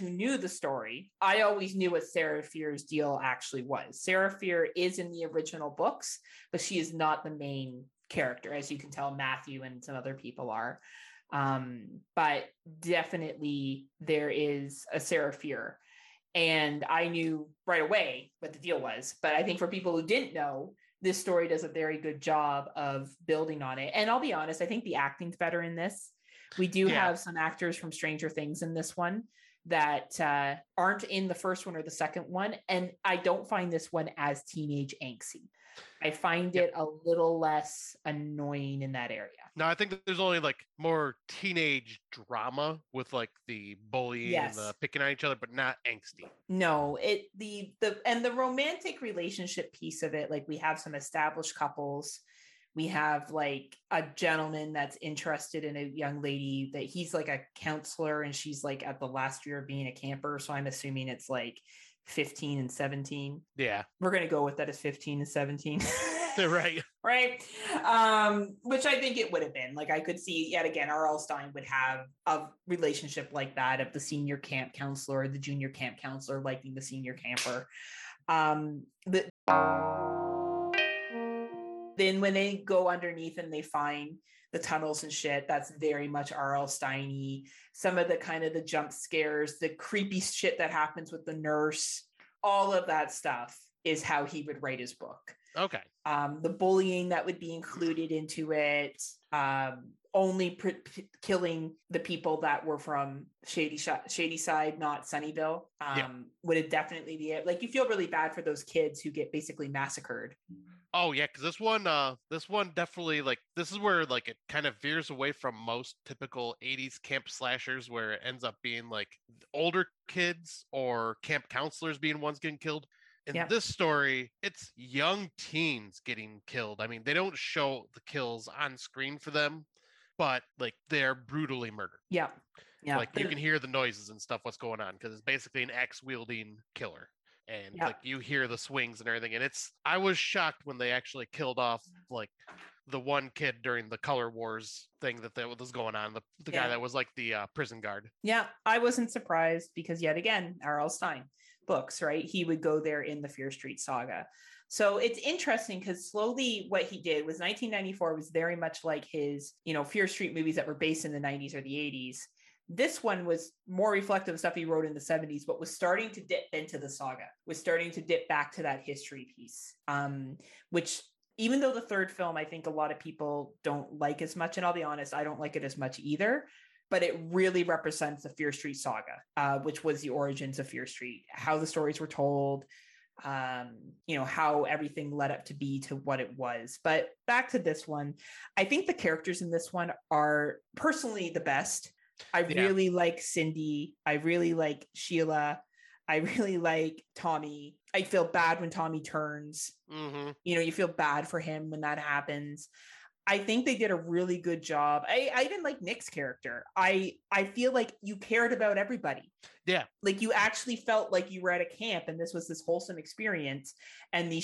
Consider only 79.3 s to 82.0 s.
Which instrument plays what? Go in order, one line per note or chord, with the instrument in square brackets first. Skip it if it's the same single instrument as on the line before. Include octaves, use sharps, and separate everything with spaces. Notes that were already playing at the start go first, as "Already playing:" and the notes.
[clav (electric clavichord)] F#2 D#3 [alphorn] C#4
[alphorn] F4
[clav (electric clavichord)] G4 D#5
[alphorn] A#3
F4